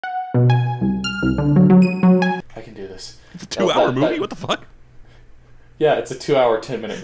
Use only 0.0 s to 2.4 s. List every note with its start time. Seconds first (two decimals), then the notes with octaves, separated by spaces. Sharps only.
0.04 F#5
0.34 B2
0.50 G#5
0.81 C2
1.04 F6
1.23 C2
1.38 D3
1.56 F#3
1.70 F#3
1.82 D#7
2.03 F#3
2.22 G#5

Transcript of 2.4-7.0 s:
I can do this. It's a two-hour movie. that- what the fuck? Yeah, it's a two-hour, ten-minute